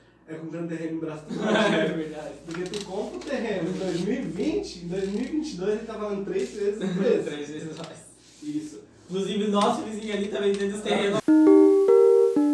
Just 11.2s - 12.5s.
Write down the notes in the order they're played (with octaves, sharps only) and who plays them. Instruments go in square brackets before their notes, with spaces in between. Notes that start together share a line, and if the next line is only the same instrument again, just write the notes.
[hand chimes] D#4
G4
G4 A#4
D4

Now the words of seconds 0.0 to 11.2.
é comprando terreno em Braço do Norte. É verdade. Porque tu compra o terreno em 2020, em 2022 ele tá valendo três vezes o preço. Três vezes mais. Isso. Inclusive, nosso vizinho ali tá vendendo os terrenos